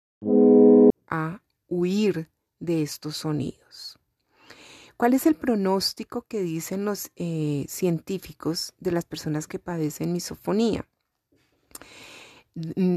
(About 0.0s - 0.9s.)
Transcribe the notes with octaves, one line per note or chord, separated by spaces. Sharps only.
G#2 G#3 B3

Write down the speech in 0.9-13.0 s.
a huir de estos sonidos. ¿Cuál es el pronóstico que dicen los eh, científicos de las personas que padecen misofonía?